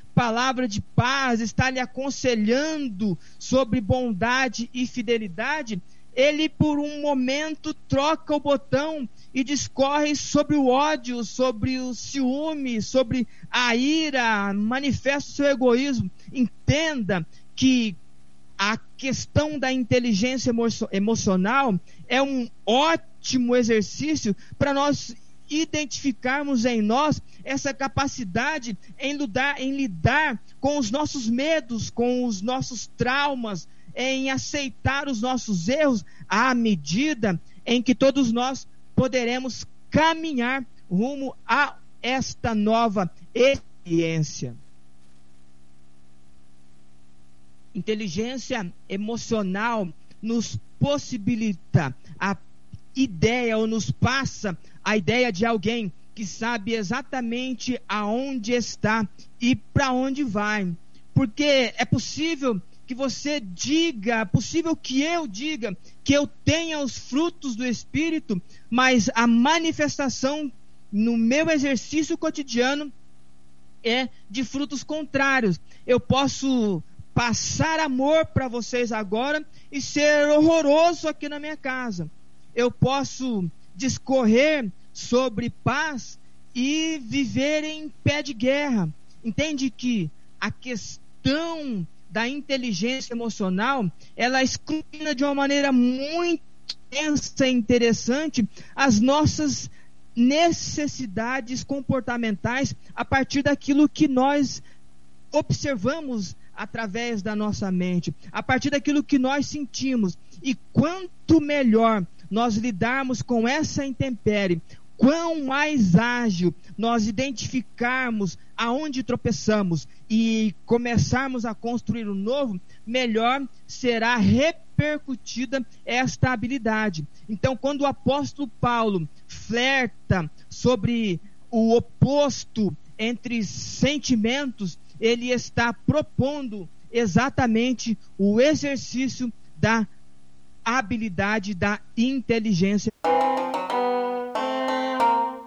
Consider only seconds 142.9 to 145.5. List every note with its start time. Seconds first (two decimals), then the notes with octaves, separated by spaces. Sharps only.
143.04 E3 C4
143.21 E3
143.37 F3
143.54 F#3
143.70 G3 B3
144.35 A3 C4
144.68 A3
145.00 A#3